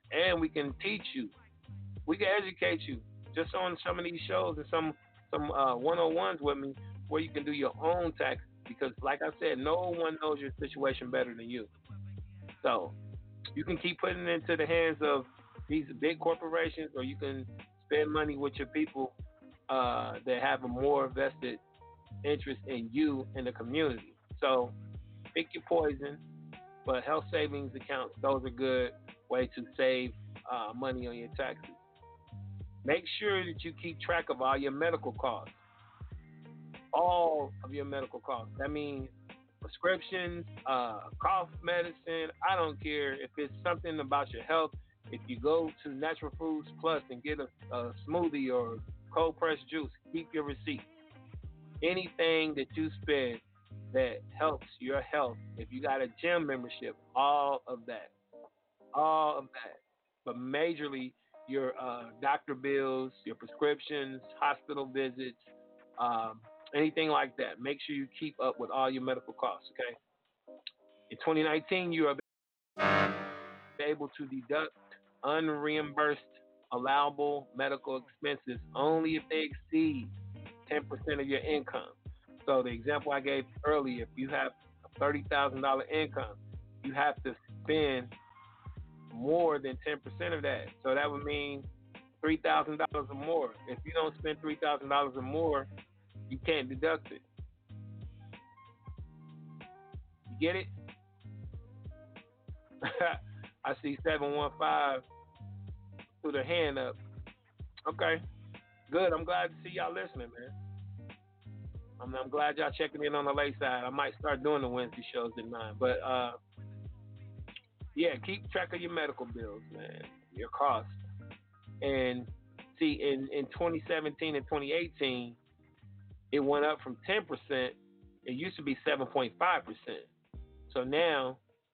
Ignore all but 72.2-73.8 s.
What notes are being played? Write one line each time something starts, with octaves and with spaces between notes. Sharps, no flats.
G2 D3 F#3 D#4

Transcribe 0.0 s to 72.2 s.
and we can teach you. We can educate you just on some of these shows and some some uh, one-on-ones with me where you can do your own tax because, like I said, no one knows your situation better than you. So, You can keep putting it into the hands of these big corporations, or you can spend money with your people uh, that have a more vested interest in you and the community. So pick your poison, but health savings accounts, those are good way to save uh, money on your taxes. Make sure that you keep track of all your medical costs. All of your medical costs. That means prescriptions, uh, cough medicine. I don't care if it's something about your health. If you go to Natural Foods Plus and get a, a smoothie or cold pressed juice, keep your receipt. Anything that you spend that helps your health, if you got a gym membership, all of that, all of that, but majorly your uh, doctor bills, your prescriptions, hospital visits, um, anything like that. Make sure you keep up with all your medical costs, okay? In 2019, you are